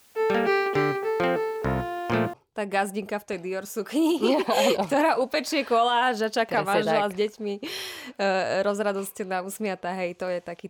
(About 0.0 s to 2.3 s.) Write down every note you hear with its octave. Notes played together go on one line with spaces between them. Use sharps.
A4
G3 A#3
G4
D3 G4
A4
F3 C4
A4
C2 F4
A#2 F3 A3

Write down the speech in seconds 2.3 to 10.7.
Áno, tá gazdinka v tej Dior sukni, ktorá upečie koláž a čaká manžela s deťmi e, rozradostená, usmiatá, hej, to je taký